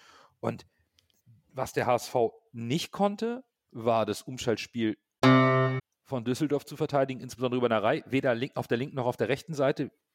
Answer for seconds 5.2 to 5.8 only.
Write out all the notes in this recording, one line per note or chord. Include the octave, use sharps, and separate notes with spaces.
C3